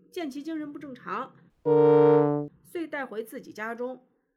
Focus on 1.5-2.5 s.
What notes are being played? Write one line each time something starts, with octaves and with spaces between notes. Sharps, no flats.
D3 A#4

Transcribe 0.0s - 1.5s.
见其精神不正常，